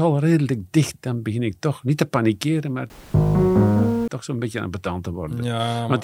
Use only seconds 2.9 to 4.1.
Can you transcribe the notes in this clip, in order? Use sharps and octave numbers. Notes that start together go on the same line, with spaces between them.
G#1
F#3
G#2
A#3